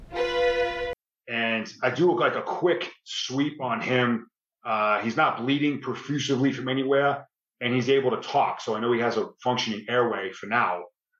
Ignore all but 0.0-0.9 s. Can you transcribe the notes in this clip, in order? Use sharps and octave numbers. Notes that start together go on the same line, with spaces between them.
F4 B4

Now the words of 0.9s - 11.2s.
And I do like a quick sweep on him. Uh, he's not bleeding profusely from anywhere, and he's able to talk. So I know he has a functioning airway for now.